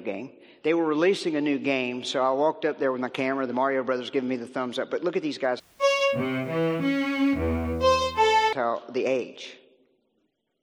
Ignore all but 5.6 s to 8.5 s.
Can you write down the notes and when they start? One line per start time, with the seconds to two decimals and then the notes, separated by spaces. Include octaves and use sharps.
5.81 C#5
6.15 C3
6.47 E3
6.81 C#4
7.38 E2
7.82 C5
8.17 A4